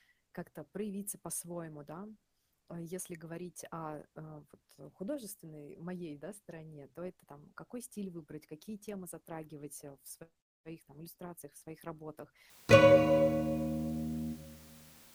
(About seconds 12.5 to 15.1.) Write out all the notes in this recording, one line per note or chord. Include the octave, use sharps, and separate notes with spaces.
D#2 B4 C#5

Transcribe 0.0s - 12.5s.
как-то проявиться по-своему, да. Э, если говорить о э, вот, художественной моей да, стороне, то это там какой стиль выбрать, какие темы затрагивать в своих там иллюстрациях, в своих работах